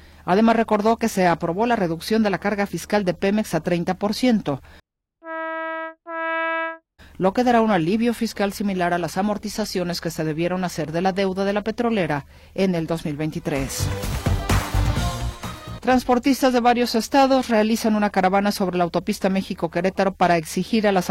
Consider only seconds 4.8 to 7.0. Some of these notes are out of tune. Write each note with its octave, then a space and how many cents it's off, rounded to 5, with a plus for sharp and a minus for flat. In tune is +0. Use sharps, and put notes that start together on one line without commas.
E4 -35
E4 -15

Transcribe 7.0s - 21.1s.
lo que dará un alivio fiscal similar a las amortizaciones que se debieron hacer de la deuda de la petrolera en el 2023. Transportistas de varios estados realizan una caravana sobre la autopista México-Querétaro para exigir a las